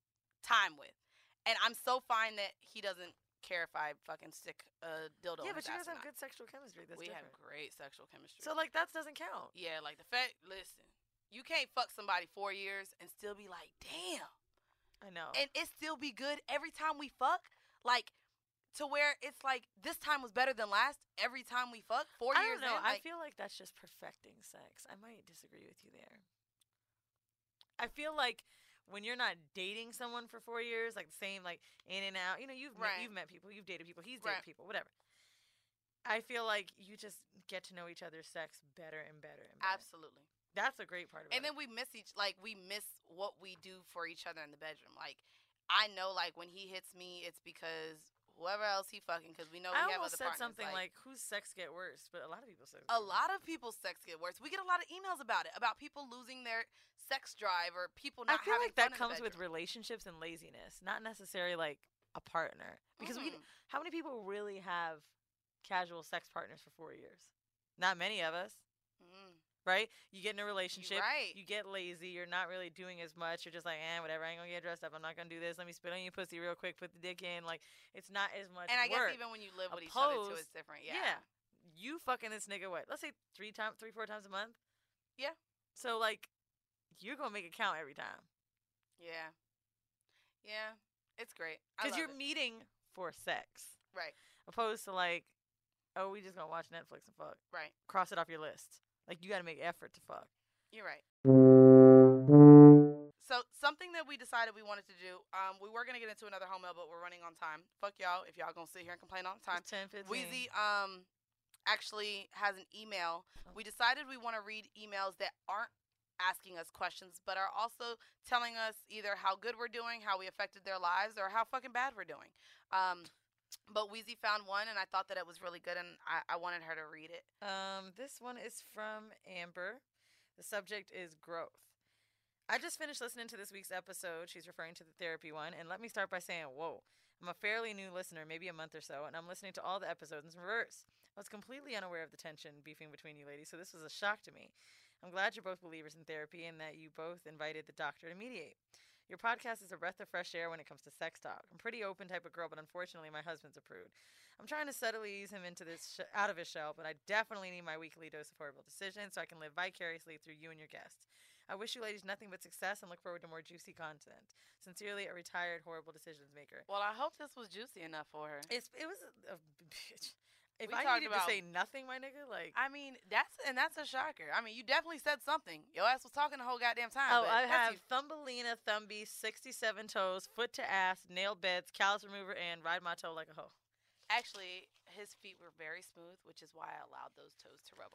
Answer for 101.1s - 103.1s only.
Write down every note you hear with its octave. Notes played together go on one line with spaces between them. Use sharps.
C3
D3